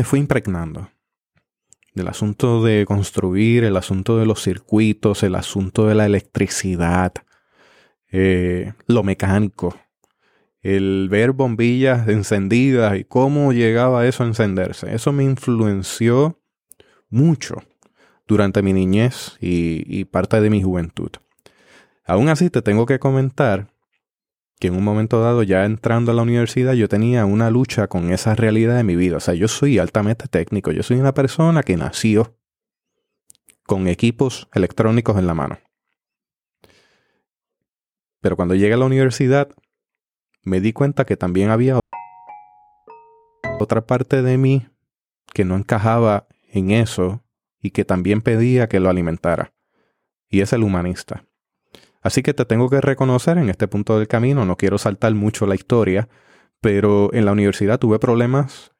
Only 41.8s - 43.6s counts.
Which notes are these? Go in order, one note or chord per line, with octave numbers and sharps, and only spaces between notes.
F#5 G#5 A#5
F#5 G#5
A4 A#5
E1 F4 F#4 E5 B6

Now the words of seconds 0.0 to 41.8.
fue impregnando del asunto de construir, el asunto de los circuitos, el asunto de la electricidad, eh, lo mecánico, el ver bombillas encendidas y cómo llegaba eso a encenderse. Eso me influenció mucho durante mi niñez y, parte de mi juventud. Aún así te tengo que comentar que en un momento dado, ya entrando a la universidad, yo tenía una lucha con esa realidad de mi vida. O sea, yo soy altamente técnico, yo soy una persona que nació con equipos electrónicos en la mano. Pero cuando llegué a la universidad, me di cuenta que también había